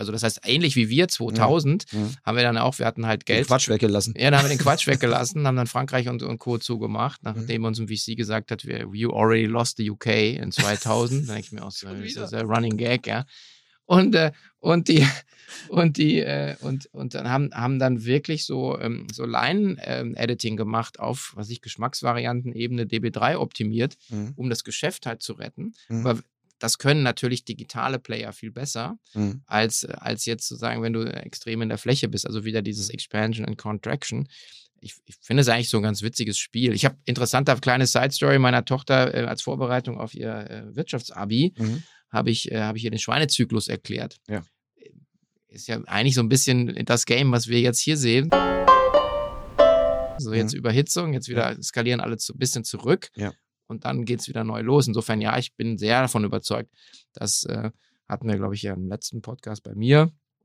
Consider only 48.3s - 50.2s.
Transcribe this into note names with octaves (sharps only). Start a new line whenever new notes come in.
F#3 C#4 A4
G4 C5
D5 A#5
C4 D5 E5